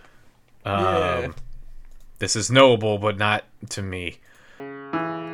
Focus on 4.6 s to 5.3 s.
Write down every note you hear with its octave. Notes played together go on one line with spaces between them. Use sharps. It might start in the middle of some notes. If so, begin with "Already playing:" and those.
Already playing: C#3
E3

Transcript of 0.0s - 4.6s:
Um. Yeah. This is knowable, but not to me.